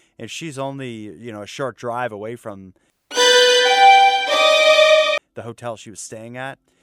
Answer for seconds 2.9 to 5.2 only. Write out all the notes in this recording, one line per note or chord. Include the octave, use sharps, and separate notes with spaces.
B4 F#6 G6 A6
G5
D5 D#5 D6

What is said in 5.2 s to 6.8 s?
the hotel she was staying at.